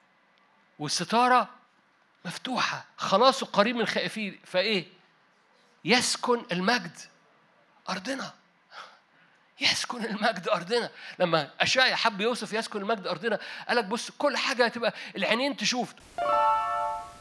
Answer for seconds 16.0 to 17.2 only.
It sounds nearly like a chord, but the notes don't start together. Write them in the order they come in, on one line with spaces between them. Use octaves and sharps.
F5 D5 C#6 E6 A5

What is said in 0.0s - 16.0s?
والستارة مفتوحة. خلاصه قريب من الخائفين. فإيه؟ يسكن المجد أرضنا. يسكن المجد أرضنا. لما أشعيا حب يوصف يسكن المجد أرضنا قال لك بص كل حاجة هتبقى العينين تشوف.